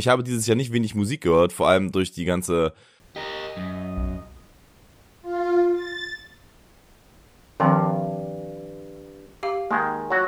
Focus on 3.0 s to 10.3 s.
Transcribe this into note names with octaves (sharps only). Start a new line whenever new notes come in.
G4 A#4 D#5
F#2
B1
F4
A6
G2 D#3 F3 C4
G4 F5
D#3 G#3 A#3
F#3 F#4